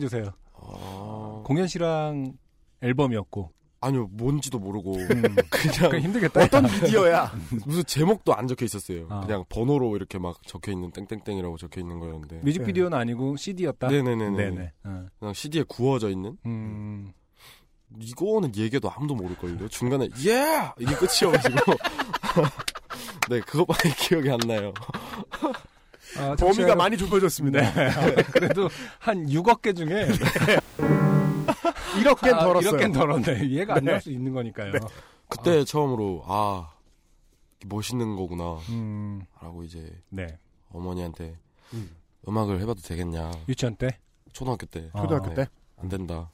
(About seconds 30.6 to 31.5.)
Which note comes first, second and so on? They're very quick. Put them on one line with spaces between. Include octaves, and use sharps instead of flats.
D#3 C#4 D3 G3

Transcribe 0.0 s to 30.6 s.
주세요. 아... 공연 씨랑 앨범이었고 아니요 뭔지도 모르고 음, 그냥 그냥 힘들겠다. 어떤 미디어야? 무슨 제목도 안 적혀 있었어요. 아. 그냥 번호로 이렇게 막 적혀 있는 땡땡땡이라고 적혀 있는 거였는데 뮤직비디오는 아니고 CD였다. 네네네네. 네네. 어. 그냥 CD에 구워져 있는 음, 이거는 얘기도 아무도 모를걸요. 중간에 예 이게 끝이어가지고 네 그것밖에 기억이 안 나요. 아, 범위가 많이 좁혀졌습니다. 네. 그래도 한 6억 개 중에